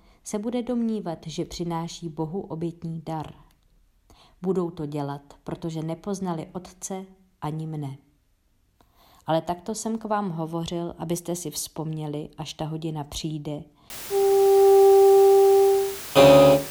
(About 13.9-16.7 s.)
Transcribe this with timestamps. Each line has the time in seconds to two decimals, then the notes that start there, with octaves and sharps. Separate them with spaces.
14.13 G4
16.16 D2 C#3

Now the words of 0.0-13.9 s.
se bude domnívat, že přináší Bohu obětní dar. Budou to dělat, protože nepoznali Otce ani mne. Ale takto jsem k vám hovořil, abyste si vzpomněli, až ta hodina přijde,